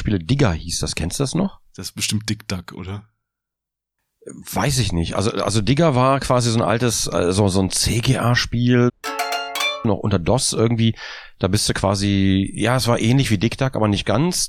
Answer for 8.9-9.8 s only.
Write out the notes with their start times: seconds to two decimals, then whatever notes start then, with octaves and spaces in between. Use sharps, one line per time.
9.04 C#4 E4 A4
9.19 F5 F6
9.32 F5 F6
9.55 C#6
9.60 D5 D6